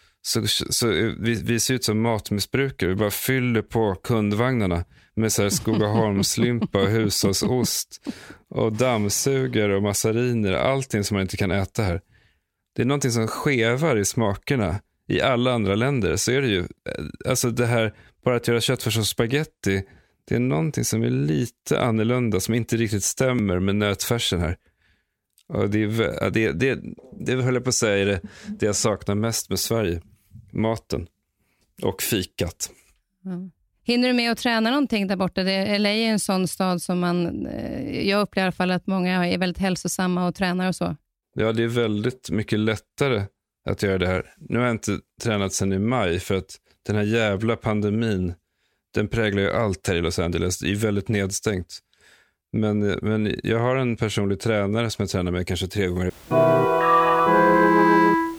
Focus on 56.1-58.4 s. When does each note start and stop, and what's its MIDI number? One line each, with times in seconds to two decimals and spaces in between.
56.31 56.64 47
56.31 56.64 51
56.31 57.77 52
56.31 57.77 66
56.31 56.77 67
56.31 56.77 70
56.31 57.77 71
56.31 56.77 76
56.81 57.20 75
56.81 57.20 80
56.81 57.20 82
56.81 57.25 86
56.81 57.25 88
57.26 58.14 53
57.26 58.14 56
57.26 58.36 64
57.26 58.14 68
57.26 58.04 72